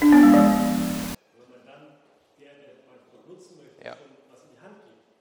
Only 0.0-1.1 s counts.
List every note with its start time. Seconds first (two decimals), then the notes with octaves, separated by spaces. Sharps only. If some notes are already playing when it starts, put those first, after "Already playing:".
0.02 D4
0.12 B3
0.23 G#3
0.34 F3